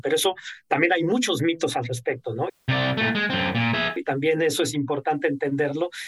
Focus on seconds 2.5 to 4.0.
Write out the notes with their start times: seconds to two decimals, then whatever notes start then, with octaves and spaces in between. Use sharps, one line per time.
2.69 C3 D5
2.97 A#2 A3
3.15 G#3
3.30 F#2 C4
3.55 A#2
3.74 G#4 E5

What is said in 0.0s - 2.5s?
Pero eso también hay muchos mitos al respecto, ¿no?